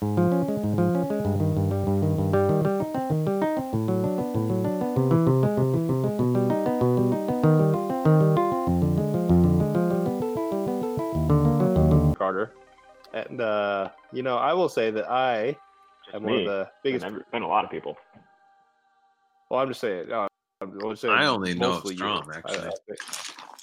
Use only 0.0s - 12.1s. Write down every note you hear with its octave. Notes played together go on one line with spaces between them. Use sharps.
G#2
F3
C#4
G#3
G#2
F3
C#4
G#3
G2
D#3
G2
G3
G2
D#3
G2
G3
D#3
G3
D#4
C4
D#3
G3
D#4
C4
A2
F#3
D4
B3
A2
F#3
D4
B3
C3
E3
C3
G#3
C3
E3
C3
G#3
B2
G3
D#4
B3
B2
G3
D#4
B3
D#3
G3
F4
C4
D#3
G3
F4
C4
F2
D3
G#3
F3
F2
D3
G#3
F3
G3
B3
A4
E4
G3
B3
A4
E4
D#2
D3
A#3
F#3
D#2
D3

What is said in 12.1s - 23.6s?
Carter. And uh, you know, I will say that I Just am one of the biggest. Been, been a lot of people. Well, I'm just saying. Uh, I'm just saying I only know of mostly you. Strom, I- actually. I think-